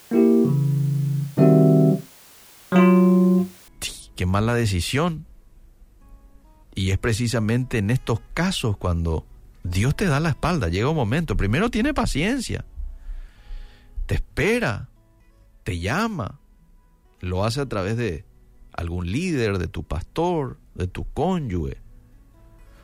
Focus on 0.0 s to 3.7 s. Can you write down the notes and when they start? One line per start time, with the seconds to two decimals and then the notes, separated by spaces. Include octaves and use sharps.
0.11 A#3 E4 G4
0.45 C#3 E3
1.37 C3 D#3 G3 C4 F#4 E5
2.72 F#3 F4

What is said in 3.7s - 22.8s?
qué mala decisión. Y es precisamente en estos casos cuando Dios te da la espalda, llega un momento, primero tiene paciencia, te espera, te llama, lo hace a través de algún líder, de tu pastor, de tu cónyuge,